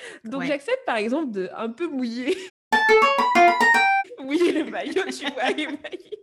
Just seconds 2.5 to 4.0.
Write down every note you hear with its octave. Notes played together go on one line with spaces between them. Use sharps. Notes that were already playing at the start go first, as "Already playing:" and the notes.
A5
A4
C#5
B5
F4
B5
A#5
G5